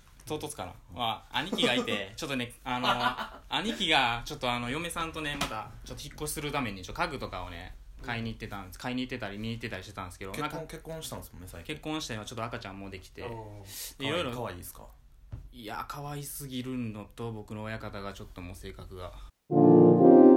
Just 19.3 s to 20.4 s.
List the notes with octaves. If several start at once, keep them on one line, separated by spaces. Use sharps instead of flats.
A#2 D3 D#3 F3 F4
C4 C#4 D#4 F4 G4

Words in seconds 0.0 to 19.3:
唐突かな。まあ、兄貴がいて、ちょっとね、あの、兄貴が、ちょっとあの、嫁さんとね、また、ちょっと引っ越しするために、ちょっと家具とかをね、買いに行ってたんです。買いに行ってたり、見に行ってたりしてたんですけど、なんか結婚、結婚したんですもんね最近。結婚して、ちょっと赤ちゃんもできて、いろいろかわいいですか？いや可愛すぎるのと僕の親方がちょっともう性格が